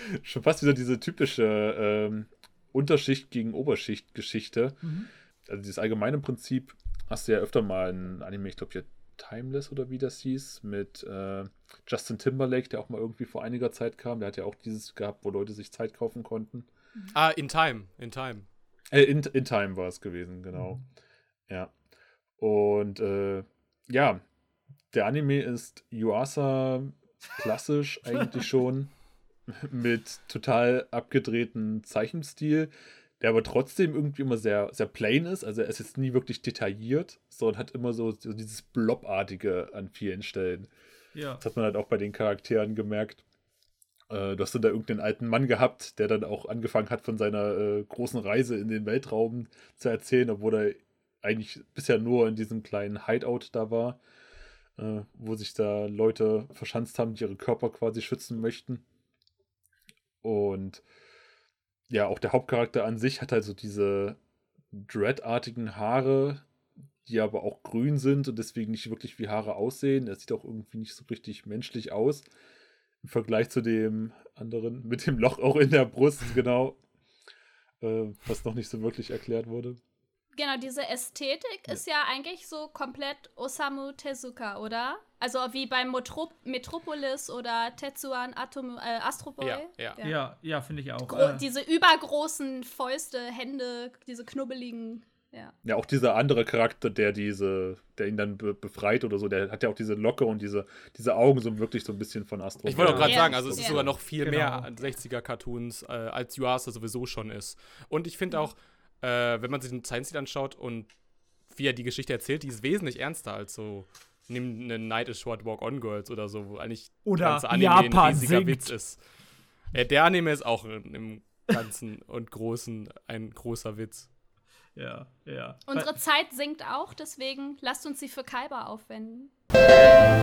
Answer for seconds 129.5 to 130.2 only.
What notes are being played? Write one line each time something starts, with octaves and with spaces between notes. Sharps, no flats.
A3 C5 E5
C4 C5 E5
C4
A2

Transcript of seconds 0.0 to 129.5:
schon fast wieder diese typische ähm, Unterschicht gegen Oberschicht-Geschichte. Also dieses allgemeine Prinzip hast du ja öfter mal in Anime, ich glaube hier Timeless oder wie das hieß, mit äh, Justin Timberlake, der auch mal irgendwie vor einiger Zeit kam. Der hat ja auch dieses gehabt, wo Leute sich Zeit kaufen konnten. Ah, in Time, in Time. Äh, in, in Time war es gewesen, genau. Ja. Und äh, ja, der Anime ist Yuasa klassisch eigentlich schon. Mit total abgedrehten Zeichenstil, der aber trotzdem irgendwie immer sehr, sehr plain ist. Also er ist jetzt nie wirklich detailliert, sondern hat immer so, so dieses Blobartige an vielen Stellen. Ja. Das hat man halt auch bei den Charakteren gemerkt. Äh, du hast dann da irgendeinen alten Mann gehabt, der dann auch angefangen hat, von seiner äh, großen Reise in den Weltraum zu erzählen, obwohl er eigentlich bisher nur in diesem kleinen Hideout da war, äh, wo sich da Leute verschanzt haben, die ihre Körper quasi schützen möchten. Und ja, auch der Hauptcharakter an sich hat halt so diese Dreadartigen Haare, die aber auch grün sind und deswegen nicht wirklich wie Haare aussehen. Er sieht auch irgendwie nicht so richtig menschlich aus. Im Vergleich zu dem anderen mit dem Loch auch in der Brust, genau. Äh, was noch nicht so wirklich erklärt wurde. Genau, diese Ästhetik ist ja eigentlich so komplett Osamu Tezuka, oder? Also wie beim Motrop Metropolis oder Tetsuan Atom äh, Astro Boy. Ja, ja. Ja, ja, finde ich auch. Gro Äh, diese übergroßen Fäuste, Hände, diese knubbeligen. Ja. Ja, auch dieser andere Charakter, der diese, der ihn dann be befreit oder so, der hat ja auch diese Locke und diese, diese Augen so wirklich so ein bisschen von Astro. Ich wollte auch gerade Ja. sagen, also es ist Ja. sogar noch viel Genau. mehr an 60er-Cartoons, äh, als Yuasa sowieso schon ist. Und ich finde auch, äh, wenn man sich den Science anschaut und wie er die Geschichte erzählt, die ist wesentlich ernster als so nimm eine Night is Short Walk On Girls oder so, wo eigentlich Oder ganze Anime Japan ein riesiger singt. Witz ist. Ja, der Anime ist auch im Ganzen und Großen ein großer Witz. Ja, ja. Unsere Zeit sinkt auch, deswegen lasst uns sie für Kaiba aufwenden.